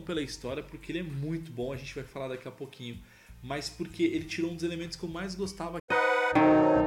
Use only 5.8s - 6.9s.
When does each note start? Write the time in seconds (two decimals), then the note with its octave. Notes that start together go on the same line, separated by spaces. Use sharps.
5.90 D#4 B4 C5 D#5 F#5 A5
6.35 D#3 F#3 A3 C4 D#4 A4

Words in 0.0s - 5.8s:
pela história, porque ele é muito bom, a gente vai falar daqui a pouquinho. Mas porque ele tirou um dos elementos que eu mais gostava,